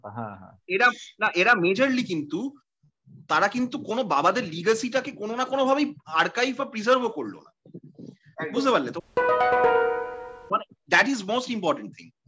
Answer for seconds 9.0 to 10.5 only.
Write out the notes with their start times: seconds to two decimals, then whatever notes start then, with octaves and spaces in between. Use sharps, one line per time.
9.17 B4
9.29 D#5
9.41 F#5
9.52 B4
9.64 A#4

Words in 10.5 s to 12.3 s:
মানে that is most important thing